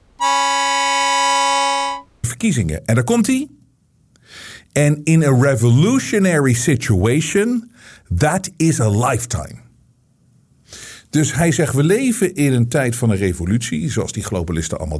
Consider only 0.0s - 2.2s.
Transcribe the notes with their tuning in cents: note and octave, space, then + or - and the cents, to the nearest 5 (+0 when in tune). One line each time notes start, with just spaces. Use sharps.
C#4 +0 B5 +0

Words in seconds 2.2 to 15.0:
verkiezingen. En daar komt hij. En in a revolutionary situation, that is a lifetime. Dus hij zegt, we leven in een tijd van een revolutie, zoals die globalisten allemaal